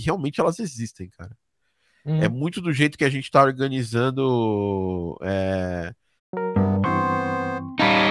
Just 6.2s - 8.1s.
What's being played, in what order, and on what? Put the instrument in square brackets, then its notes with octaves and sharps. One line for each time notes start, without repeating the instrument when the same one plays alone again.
[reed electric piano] F#3 A#4
[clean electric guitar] G2 [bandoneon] C3 B3
[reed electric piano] G2 E3 C#6 [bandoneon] B3 C5 [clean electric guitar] C4 C6
[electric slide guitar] G3 D#4 [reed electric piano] C#4 B5 [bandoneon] C#5 F5 A5